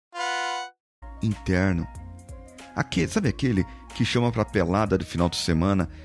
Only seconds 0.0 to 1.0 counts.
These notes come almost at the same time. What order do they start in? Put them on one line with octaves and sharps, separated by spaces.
F4 B4 F#5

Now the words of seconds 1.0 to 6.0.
interno. Aquele, sabe aquele que chama para pelada de final de semana,